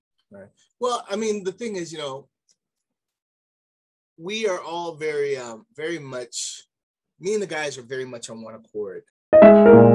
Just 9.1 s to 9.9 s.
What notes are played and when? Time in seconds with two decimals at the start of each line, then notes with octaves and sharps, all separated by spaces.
9.33 D#5
9.42 G#3 E5
9.66 A#4
9.73 A#2